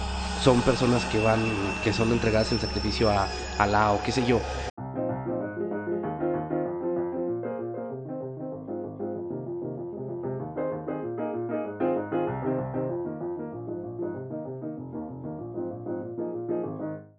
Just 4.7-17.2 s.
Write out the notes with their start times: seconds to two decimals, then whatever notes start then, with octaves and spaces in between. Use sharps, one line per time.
4.77 C2
4.94 A#2 F3 C4 D#4
5.09 C2
5.25 A#2 F3 C4 D#4
5.40 G#2
5.56 F3 G#3
5.71 G#2
5.86 F3 G#3
6.03 D#2
6.18 D#3 C4 F4
6.34 D#2
6.50 D#3 C4 F4
6.66 F2
6.80 F3 C4
6.96 F2
7.12 F3 C4
7.27 A#2
7.43 A#3 G#4 C5
7.59 A#2
7.74 A#3 G#4 C5
7.90 C3
8.05 D#3 C4
8.20 C3
8.37 D#3 C4
8.52 G#1
8.67 G#2 G#3 C4 F4
8.84 G#1
8.99 G#2 G#3 C4 F4
9.15 F2
9.30 C3 D#3 A#3
9.46 F2
9.62 C3 D#3 A#3
9.77 F2
9.92 C3 G#3
10.08 F2
10.23 C3 G#3
10.39 D#2
10.55 D#3 C4 G#4 C5
10.71 D#2
10.87 D#3 C4 G#4 C5
11.02 A#2
11.18 A#3 D#4 G#4
11.33 A#2
11.49 A#3 D#4 G#4
11.64 G#2
11.80 D#3 C4 F4 G#4
11.96 G#2
12.11 D#3 C4 F4 G#4
12.27 C2
12.42 C3 D#3 C4
12.58 C2
12.74 C3 D#3 C4
12.89 F2
13.05 D#3 A#3
13.20 F2
13.36 D#3 A#3
13.52 A#1
13.67 G#2 F3
13.83 A#1
13.98 G#2 F3
14.14 C3
14.30 D#3 A#3 D#4
14.45 C3
14.61 D#3 A#3 D#4
14.77 F1
14.92 D#2 D#3 A#3
15.08 F1
15.23 D#2 D#3 A#3
15.38 A#1
15.54 G#2 F3 C4
15.70 A#1
15.86 G#2 F3 C4
16.01 A#2
16.17 F3 A#3 D#4 G#4
16.33 A#2
16.48 F3 A#3 D#4 G#4
16.64 G#1
16.79 G#2 D#3